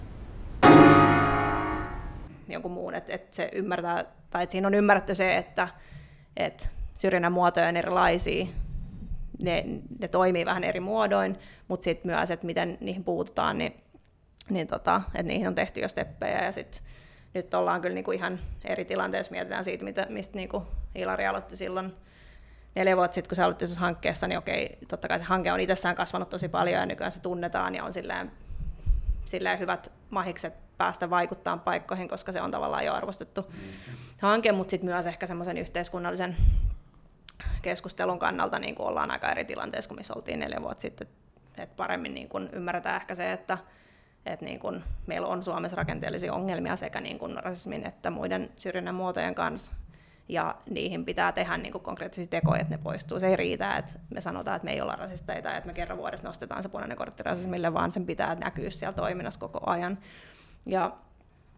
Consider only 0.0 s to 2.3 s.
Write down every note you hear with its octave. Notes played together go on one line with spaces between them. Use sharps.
G#1 G#2 D3 C#4 F4 G#4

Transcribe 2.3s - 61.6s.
jonkun muun, että, että se ymmärtää, tai että siinä on ymmärretty se, että, että syrjinnän muotoja on erilaisia, ne, ne toimii vähän eri muodoin, mutta sitten myös, että miten niihin puututaan, niin, niin tota, että niihin on tehty jo steppejä ja sitten nyt ollaan kyllä niinku ihan eri tilanteessa, mietitään siitä, mitä, mistä niinku Ilari aloitti silloin neljä vuotta sitten, kun se aloitti tuossa hankkeessa, niin okei, totta kai se hanke on itsessään kasvanut tosi paljon ja nykyään se tunnetaan ja on silleen, silleen hyvät mahikset päästä vaikuttaa paikkoihin, koska se on tavallaan jo arvostettu hanke, mutta sitten myös ehkä semmoisen yhteiskunnallisen keskustelun kannalta niin kuin ollaan aika eri tilanteessa kuin missä oltiin neljä vuotta sitten. Et paremmin niin kuin ymmärretään ehkä se, että, että niin kuin meillä on Suomessa rakenteellisia ongelmia sekä niin kuin rasismin että muiden syrjinnän muotojen kanssa. Ja niihin pitää tehdä niin kuin konkreettisia tekoja, että ne poistuu. Se ei riitä, että me sanotaan, että me ei olla rasisteita ja että me kerran vuodessa nostetaan se punainen kortti rasismille, vaan sen pitää näkyä siellä toiminnassa koko ajan. Ja,